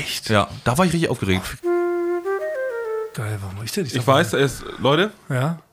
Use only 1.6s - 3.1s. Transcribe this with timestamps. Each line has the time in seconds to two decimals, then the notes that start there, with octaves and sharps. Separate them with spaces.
1.63 F4
2.24 G4
2.40 D#5
2.55 C5
2.70 A#4
2.85 A4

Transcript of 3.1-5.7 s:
Geil, warum ich denn nicht Ich dabei? weiß, es, Leute, Ja.